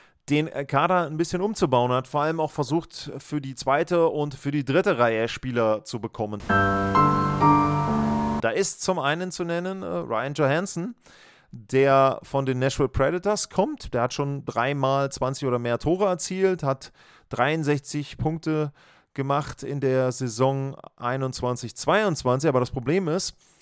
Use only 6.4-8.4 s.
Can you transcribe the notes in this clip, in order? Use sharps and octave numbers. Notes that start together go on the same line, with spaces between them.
G2 E6 G6
D3 C6 E6
D3 A#5 D6
D2